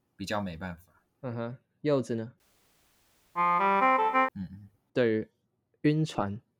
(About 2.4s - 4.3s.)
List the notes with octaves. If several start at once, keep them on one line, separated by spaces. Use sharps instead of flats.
F3
G3
C4
A4
C4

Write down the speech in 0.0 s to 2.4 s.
比较没办法。嗯哼，柚子呢？